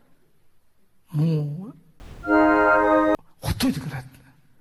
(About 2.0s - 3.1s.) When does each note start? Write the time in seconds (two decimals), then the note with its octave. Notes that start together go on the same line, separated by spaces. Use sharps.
2.25 D#4 G#4 C5 F5 F6
2.83 D#5 D#6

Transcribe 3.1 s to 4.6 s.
ほっといてくれって。